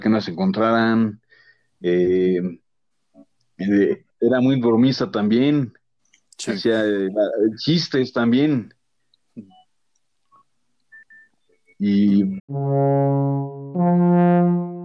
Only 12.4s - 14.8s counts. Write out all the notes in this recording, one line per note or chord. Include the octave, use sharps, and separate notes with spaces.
C#3
F3